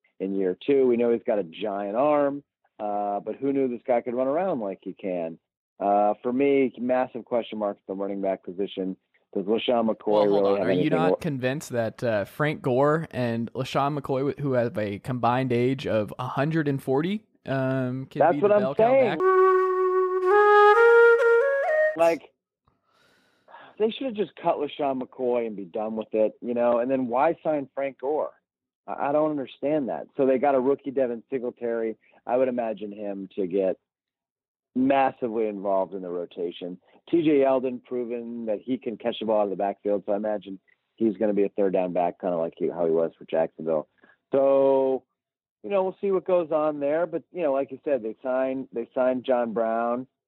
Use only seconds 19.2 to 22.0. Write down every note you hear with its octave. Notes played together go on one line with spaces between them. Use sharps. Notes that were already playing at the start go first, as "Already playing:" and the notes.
Already playing: F#4
F#4
G#4
A#4
C#5
A#4
C#5
F#5
D#5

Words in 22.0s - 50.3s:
Like, they should have just cut LeSean McCoy and be done with it, you know. And then why sign Frank Gore? I, I don't understand that. So they got a rookie Devin Singletary. I would imagine him to get massively involved in the rotation. TJ Yeldon proven that he can catch the ball out of the backfield, so I imagine he's going to be a third down back, kind of like he, how he was for Jacksonville. So, you know, we'll see what goes on there. But you know, like you said, they signed they signed John Brown.